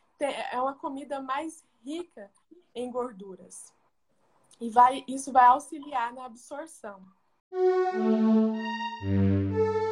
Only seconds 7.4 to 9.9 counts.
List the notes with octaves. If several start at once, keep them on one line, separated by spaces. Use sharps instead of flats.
F#4
A3
A#5
G2
A4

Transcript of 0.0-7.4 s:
é uma comida mais rica em gorduras. E vai, isso vai auxiliar na absorção,